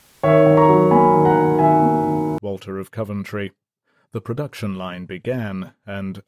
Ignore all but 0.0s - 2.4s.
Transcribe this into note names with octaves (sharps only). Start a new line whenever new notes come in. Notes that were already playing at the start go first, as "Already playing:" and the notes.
D#3 C#5 E5
D#3
A#5 C#6
F#3
A#3 G#5 B5
D#3
F#5 A#5
D#3
D#3 E5 G#5
A#3
D#3